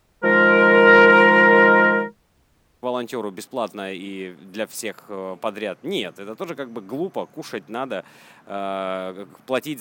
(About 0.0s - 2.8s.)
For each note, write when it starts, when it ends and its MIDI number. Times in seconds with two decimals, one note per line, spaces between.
0.23 2.03 51
0.23 2.03 53
0.23 2.03 56
0.23 2.03 70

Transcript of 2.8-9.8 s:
волонтеру бесплатно и для всех э, подряд. Нет, это тоже как бы глупо, кушать надо, платить